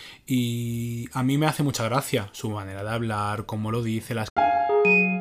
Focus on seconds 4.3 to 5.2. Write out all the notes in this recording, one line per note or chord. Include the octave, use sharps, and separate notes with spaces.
F5 G#5
G#4 A#5
F#3 D#7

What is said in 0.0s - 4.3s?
Y a mí me hace mucha gracia su manera de hablar, cómo lo dice, las